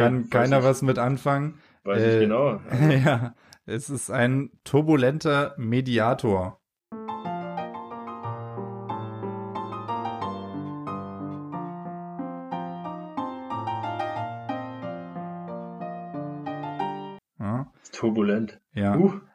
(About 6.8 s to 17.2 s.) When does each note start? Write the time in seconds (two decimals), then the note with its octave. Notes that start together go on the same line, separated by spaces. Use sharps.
6.92 A3
7.08 A5 C6
7.25 F3 F5 A5
7.41 D5 F5
7.57 A#3 D#5 G5
7.74 A5 C6
7.91 A#3 A#5 D6
8.07 C6 D#6
8.23 A#2 A#5 D6
8.57 G3
8.89 A2 A5 C6
9.23 G3
9.55 A2 A5 C6
9.72 C6 D#6
9.88 A#3 A#5 D6
10.05 G5 A#5
10.21 G2 A5 C6
10.54 D3
10.87 G2 C6 D#6
11.20 D3
11.52 F3 A#5 D6
11.85 F3
12.19 C4
12.51 F3 G5 A#5
12.84 D#4 A#5 D6
13.17 C4 A5 C6
13.50 A2 A#5 D6
13.67 G5 A#5
13.83 D#4 F5 A5
13.99 D#5 G5
14.16 A#2 F5 A5
14.49 C4 D#5 G5
14.82 F3 D5 F5
15.15 F3
15.48 A#3 D5
15.80 F3 D#5
16.14 D3 D5
16.46 D3 D#5 G5
16.63 F5 A5
16.79 G3 G5 A#5